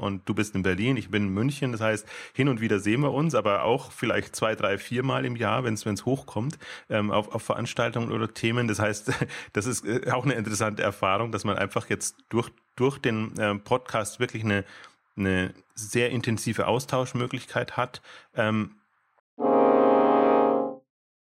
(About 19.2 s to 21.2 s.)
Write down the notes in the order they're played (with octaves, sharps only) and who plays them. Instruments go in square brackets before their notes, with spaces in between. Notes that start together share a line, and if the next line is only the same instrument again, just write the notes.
[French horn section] C3 D#3 A#3 C4 C#4 G#4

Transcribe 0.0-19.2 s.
und du bist in Berlin, ich bin in München, das heißt, hin und wieder sehen wir uns, aber auch vielleicht zwei, drei, vier Mal im Jahr, wenn es hochkommt, ähm, auf, auf Veranstaltungen oder Themen. Das heißt, das ist äh, auch eine interessante Erfahrung, dass man einfach jetzt durch, durch den äh, Podcast wirklich eine, eine sehr intensive Austauschmöglichkeit hat. Ähm,